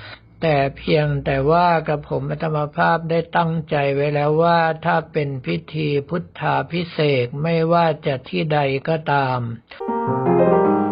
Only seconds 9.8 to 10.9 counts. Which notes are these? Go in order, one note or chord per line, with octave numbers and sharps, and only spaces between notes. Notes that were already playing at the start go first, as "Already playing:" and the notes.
Already playing: G4 A#4
A#3
C3
F2 F4 G#4
C5 D#5
G3
G4 A#4
G#2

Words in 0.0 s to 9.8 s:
แต่เพียงแต่ว่ากับผมอัตมภาพได้ตั้งใจไว้แล้วว่าถ้าเป็นพิธีพุทธาพิเศษไม่ว่าจะที่ใดก็ตาม